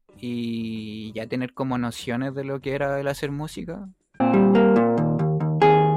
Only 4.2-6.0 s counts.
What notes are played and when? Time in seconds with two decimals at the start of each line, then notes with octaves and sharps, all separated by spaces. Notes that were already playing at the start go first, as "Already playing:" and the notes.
Already playing: A#2 C4
4.34 G3
4.55 A#3
4.76 A#2
4.98 D#2
5.19 D#2
5.40 D#2
5.62 D#2 G#4